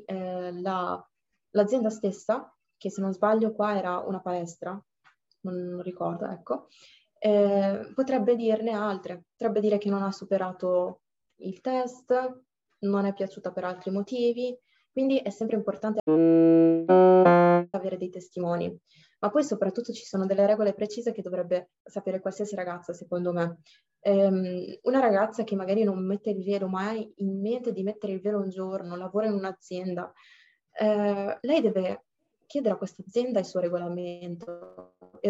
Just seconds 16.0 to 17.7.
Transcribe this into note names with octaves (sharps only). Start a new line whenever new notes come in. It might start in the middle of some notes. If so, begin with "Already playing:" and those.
D#3
E3
F#3
F3